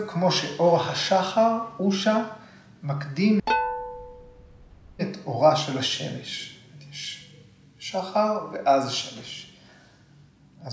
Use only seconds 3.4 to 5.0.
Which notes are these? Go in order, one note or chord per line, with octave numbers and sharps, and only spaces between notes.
B4 A5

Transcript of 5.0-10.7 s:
את אורה של השמש. יש שחר ואז שמש. אז